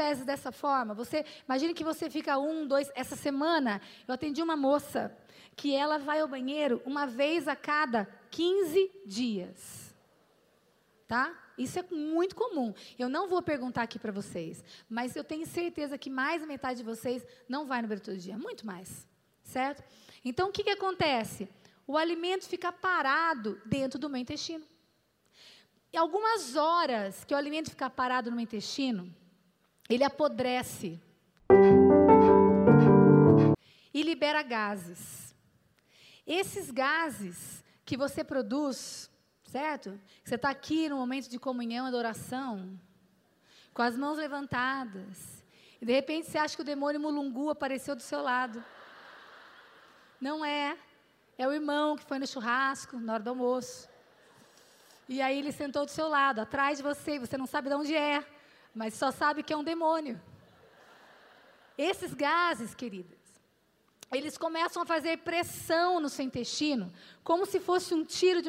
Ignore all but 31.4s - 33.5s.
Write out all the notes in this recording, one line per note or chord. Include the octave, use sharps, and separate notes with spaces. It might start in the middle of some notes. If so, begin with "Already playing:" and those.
G3 G4
F2
D4
G3 A4
G3
G3
D3 A#3 A#4
G3
D3
A2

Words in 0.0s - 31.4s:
fezes dessa forma, você imagine que você fica um, dois. Essa semana eu atendi uma moça que ela vai ao banheiro uma vez a cada 15 dias. Tá? Isso é muito comum. Eu não vou perguntar aqui para vocês, mas eu tenho certeza que mais metade de vocês não vai no banheiro todo dia, muito mais. Certo? Então o que, que acontece? O alimento fica parado dentro do meu intestino. E algumas horas que o alimento fica parado no meu intestino, ele apodrece